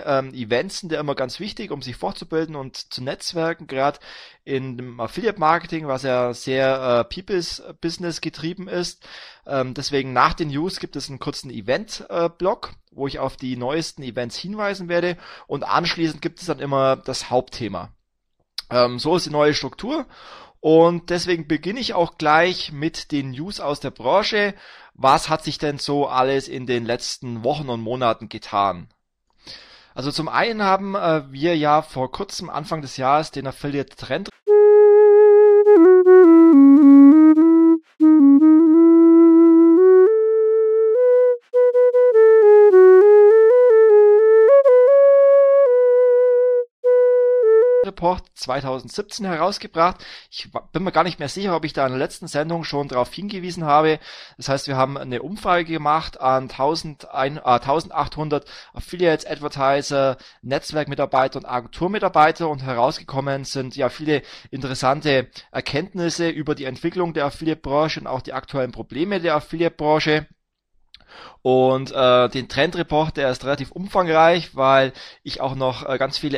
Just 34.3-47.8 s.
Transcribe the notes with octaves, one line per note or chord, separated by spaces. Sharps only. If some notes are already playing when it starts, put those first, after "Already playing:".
G#4
G#4
E4
F#4
F#4
E4
C#4
D#4
C#4
D#4
D#4
E4
D#4
C#4
D#4
E4
D#4
E4
F#4
A4
B4
B4
B4
B4
A4
G#4
F#4
G#4
A4
B4
A4
G#4
A4
C#5
C#5
B4
C#5
B4
B4
A4
B4